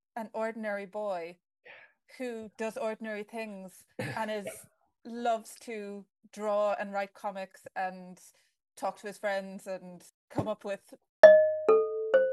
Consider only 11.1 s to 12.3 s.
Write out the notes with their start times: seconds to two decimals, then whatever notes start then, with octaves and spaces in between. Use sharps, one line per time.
11.23 D#5
11.69 A4
12.14 C5